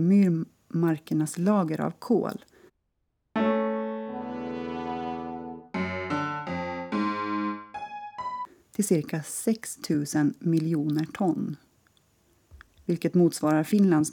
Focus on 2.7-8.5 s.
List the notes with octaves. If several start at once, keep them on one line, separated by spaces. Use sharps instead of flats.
A3 C#4
E2 D3 B3
F#2
D3
F2
G#2
G#5
B5